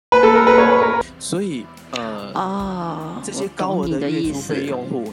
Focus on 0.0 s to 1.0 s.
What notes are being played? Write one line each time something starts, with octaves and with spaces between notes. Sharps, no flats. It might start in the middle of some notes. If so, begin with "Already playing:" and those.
B4
A4
A#4
B4
C#5
B4
A#4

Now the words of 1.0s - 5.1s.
所以呃啊，这些高额的月租费用户，